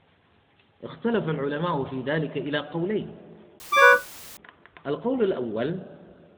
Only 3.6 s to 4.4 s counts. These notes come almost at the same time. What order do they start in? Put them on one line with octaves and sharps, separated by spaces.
D6 C#5 B4